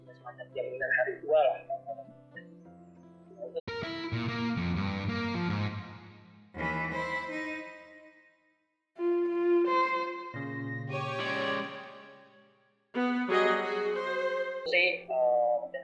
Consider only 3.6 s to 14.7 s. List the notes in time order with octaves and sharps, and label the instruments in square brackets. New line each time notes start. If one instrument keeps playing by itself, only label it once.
[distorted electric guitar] A#4
E4
A#2
A#3
F2
G2
A#3
F3
G#2
[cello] D#2 E3
E4 C5
D#4
[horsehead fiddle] F4
F4
C5
[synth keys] A#2 C#3 [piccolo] A#6
[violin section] G4 C#5 [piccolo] D#7
[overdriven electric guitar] G#3 D5 [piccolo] G#6
[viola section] B3
F#3 G3 F#4 G#4 D#5
F#4 G#4
C5